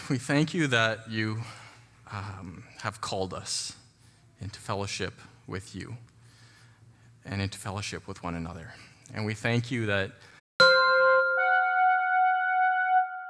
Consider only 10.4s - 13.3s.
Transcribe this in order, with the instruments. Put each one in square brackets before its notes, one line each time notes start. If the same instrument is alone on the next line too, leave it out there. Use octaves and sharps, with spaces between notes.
[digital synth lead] C5 [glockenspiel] F6
[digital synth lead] F#5